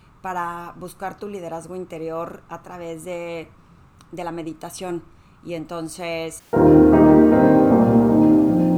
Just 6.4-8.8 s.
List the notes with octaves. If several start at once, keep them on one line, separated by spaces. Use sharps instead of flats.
D#2 D#3 C4 F4 A#4
D#3 A#3 D#4 G4
G2 D#3 C4 D#4 A#4
C2 A#2 A#3 G4
D#3 C4 D#4
G2 F3 C4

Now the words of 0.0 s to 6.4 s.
para buscar tu liderazgo interior a través de, de la meditación. Y entonces